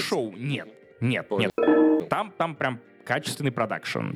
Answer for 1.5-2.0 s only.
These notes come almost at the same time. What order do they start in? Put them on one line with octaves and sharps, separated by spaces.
A#4 D#5 D#4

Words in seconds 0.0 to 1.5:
шоу нет. Нет, Понял.